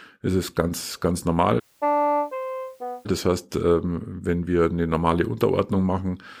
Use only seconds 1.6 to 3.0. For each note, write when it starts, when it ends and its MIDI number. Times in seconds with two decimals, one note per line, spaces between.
1.82 2.23 62
2.32 2.70 72
2.81 2.95 59